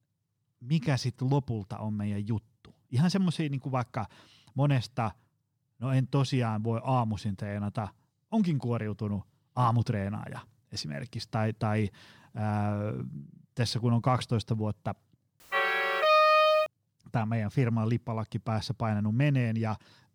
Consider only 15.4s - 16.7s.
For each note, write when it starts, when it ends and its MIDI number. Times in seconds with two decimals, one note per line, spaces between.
15.53 16.01 54
15.53 16.01 55
15.53 16.01 67
15.53 16.01 69
15.53 16.01 73
16.01 16.62 75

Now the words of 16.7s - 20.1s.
tämä meidän firman lippalakki päässä painanut meneen ja